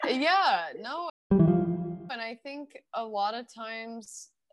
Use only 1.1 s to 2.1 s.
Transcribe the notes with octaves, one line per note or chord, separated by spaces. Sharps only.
G3
E3
F3